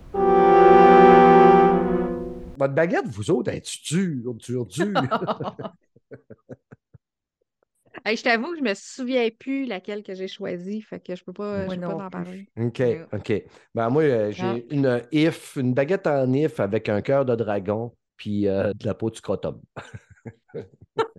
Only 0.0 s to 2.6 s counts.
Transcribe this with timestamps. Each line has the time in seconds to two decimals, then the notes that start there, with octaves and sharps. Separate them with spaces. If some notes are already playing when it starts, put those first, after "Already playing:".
0.16 F3 F#3 B3 G4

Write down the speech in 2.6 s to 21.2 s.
Votre baguette, vous autres, elle est dure, dure, dure? Hey, je t'avoue que je me souviens plus laquelle que j'ai choisie, fait que je peux pas, je peux non pas en parler. OK, Ouais. OK. Ben, moi, euh, j'ai Ah. une if, une baguette en if avec un cœur de dragon, puis euh, de la peau de scrotum.